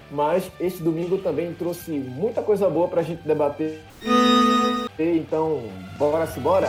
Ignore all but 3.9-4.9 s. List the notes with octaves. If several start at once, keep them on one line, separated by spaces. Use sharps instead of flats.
A3 B3 D#6 A#6